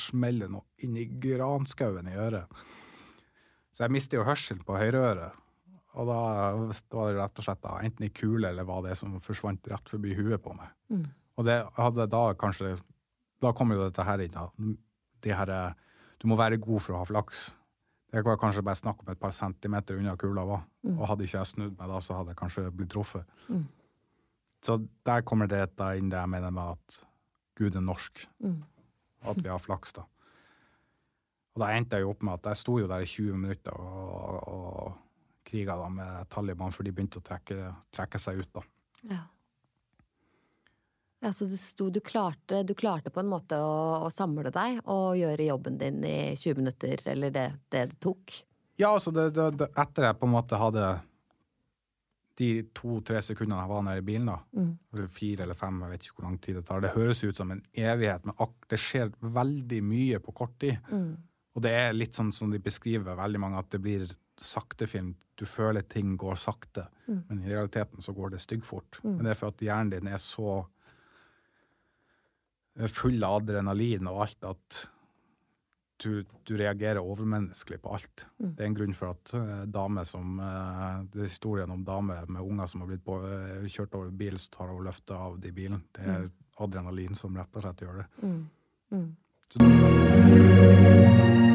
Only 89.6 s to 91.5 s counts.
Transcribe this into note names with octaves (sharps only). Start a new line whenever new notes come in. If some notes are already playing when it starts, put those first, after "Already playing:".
Already playing: E2 B2 A#3 C#5
G2 F#3 A#3
C#5
C#5
A#2 A#3 A#5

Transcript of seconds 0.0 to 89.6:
smeller det noe inni granskauen i øret. Så jeg mister jo hørselen på høyreøret. Og da, var det rett og slett da, enten ei kule eller hva det er som forsvant rett forbi huet på meg. Og det hadde da kanskje Da kommer jo dette her inn. da. De her, du må være god for å ha flaks. Det var kanskje bare snakk om et par centimeter unna kula var. Og hadde ikke jeg snudd meg da, så hadde jeg kanskje blitt truffet. Så der kommer det da inn det jeg mener med at Gud er norsk. At vi har flaks, da. Og da endte jeg jo opp med at jeg sto jo der i 20 minutter og, og kriga da med Taliban, for de begynte å trekke, trekke seg ut, da. Ja. Ja, så du, sto, du, klarte, du klarte på en måte å, å samle deg og gjøre jobben din i 20 minutter, eller det det, det tok? Ja, altså det, det, det, etter jeg på en måte hadde de to-tre sekundene jeg var nede i bilen, da, eller fire eller fem, jeg vet ikke hvor lang tid det tar, det høres ut som en evighet, men det skjer veldig mye på kort tid. Og det er litt sånn som de beskriver veldig mange, at det blir saktefilm. Du føler ting går sakte, men i realiteten så går det styggfort. Men det er for at hjernen din er så full av adrenalin og alt at du, du reagerer overmenneskelig på alt. Det er en grunn for at uh, damer som uh, Det er historien om damer med unger som har blitt på, eh, kjørt over bil, så tar hun løftet av de bilen. Det er adrenalin som rett og slett gjør det. Så